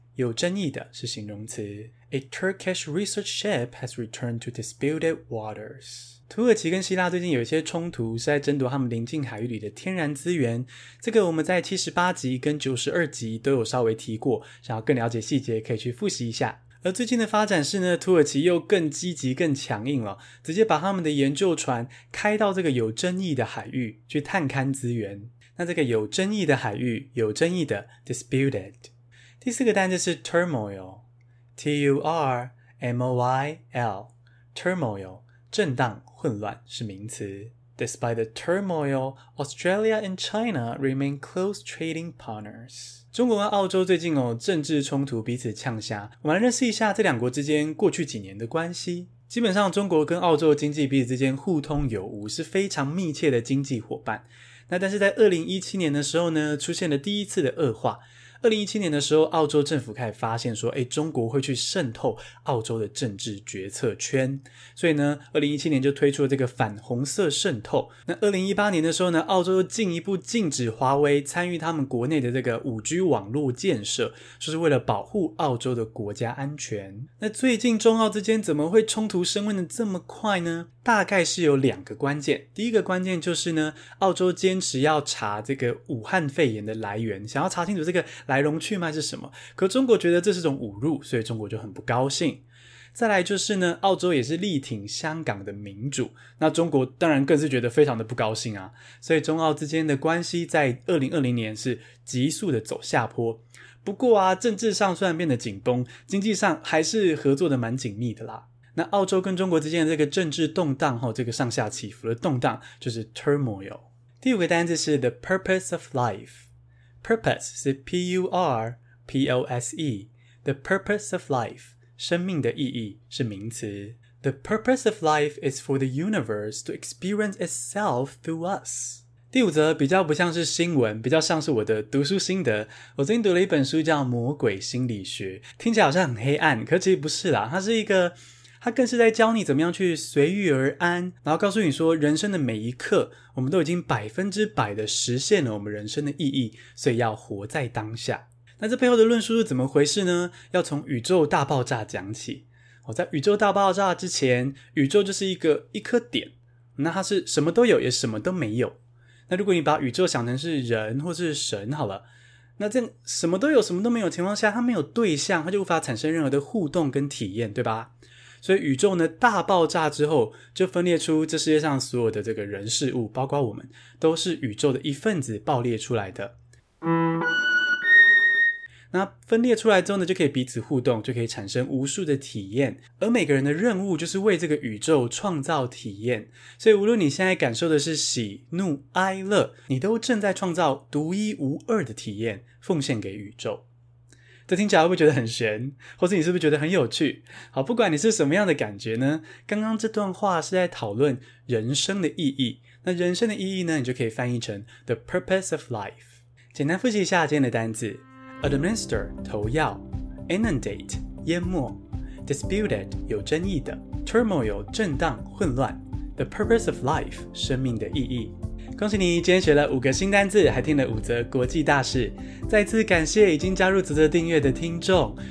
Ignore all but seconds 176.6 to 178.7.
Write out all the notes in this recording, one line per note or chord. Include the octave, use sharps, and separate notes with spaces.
E3
F#6
A#6